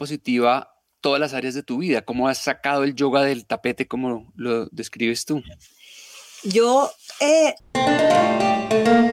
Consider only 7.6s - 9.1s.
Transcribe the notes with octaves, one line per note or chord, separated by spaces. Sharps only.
C4
D4
D#4
A2 G3 F4
G4
A3
A#3